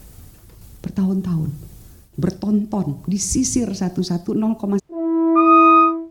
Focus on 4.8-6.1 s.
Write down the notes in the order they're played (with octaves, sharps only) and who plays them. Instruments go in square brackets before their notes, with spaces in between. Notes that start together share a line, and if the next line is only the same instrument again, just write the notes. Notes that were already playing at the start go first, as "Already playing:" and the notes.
[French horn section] E4
[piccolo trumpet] D#6